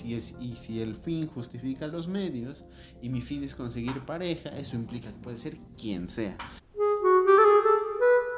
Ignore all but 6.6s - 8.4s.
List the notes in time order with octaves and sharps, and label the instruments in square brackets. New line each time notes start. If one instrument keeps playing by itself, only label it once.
[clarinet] G#4
F#4
G4
A4
G#4
A4
B4